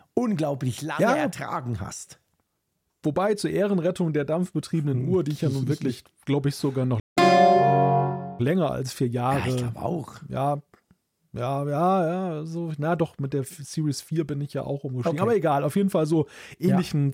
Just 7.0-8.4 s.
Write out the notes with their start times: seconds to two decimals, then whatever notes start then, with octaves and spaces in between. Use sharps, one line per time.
7.18 F#3 G3 F4
7.55 F#2 C#3 F#3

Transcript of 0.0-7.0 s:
unglaublich lange ja. ertragen hast. Wobei zur Ehrenrettung der dampfbetriebenen Uhr, die ich ja nun wirklich, glaube ich, sogar noch